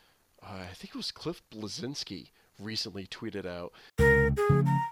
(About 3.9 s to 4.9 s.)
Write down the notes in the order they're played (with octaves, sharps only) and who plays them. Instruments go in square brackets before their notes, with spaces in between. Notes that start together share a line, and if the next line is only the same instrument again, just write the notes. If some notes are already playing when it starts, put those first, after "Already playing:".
[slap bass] C#2 C3 [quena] A#4
[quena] G#4
[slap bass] C#3 F3 A3
[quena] A#5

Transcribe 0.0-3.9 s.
Uh, I think it was Cliff Bleszinski recently tweeted out